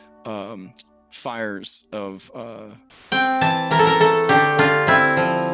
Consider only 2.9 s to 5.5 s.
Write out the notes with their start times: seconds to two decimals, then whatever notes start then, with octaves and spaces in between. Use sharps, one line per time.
3.12 C4 G5
3.41 E3 A5
3.71 E3 A#4
3.79 A4
3.87 A#4
4.00 A3 A4
4.29 D3 G4
4.58 D3 F4
4.87 C4 E4
5.17 F3